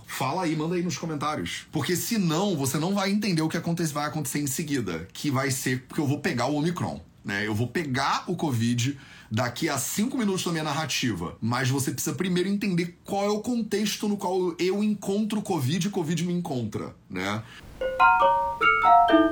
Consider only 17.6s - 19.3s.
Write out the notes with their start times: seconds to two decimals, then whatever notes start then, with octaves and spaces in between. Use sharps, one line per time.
17.81 C5
18.00 F#5 A#5 C6 F6 D#7
18.20 C#5 A#5 D6
18.61 A4 E6 F6 C#7 F7
18.82 F5 F#5 A#5 E6
19.08 D#4 E4 A4 E5 G6 G7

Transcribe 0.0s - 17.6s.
Fala aí, manda aí nos comentários. Porque senão você não vai entender o que acontece, vai acontecer em seguida. Que vai ser porque eu vou pegar o Omicron. Né? Eu vou pegar o Covid daqui a cinco minutos da minha narrativa, mas você precisa primeiro entender qual é o contexto no qual eu encontro o Covid e o Covid me encontra, né?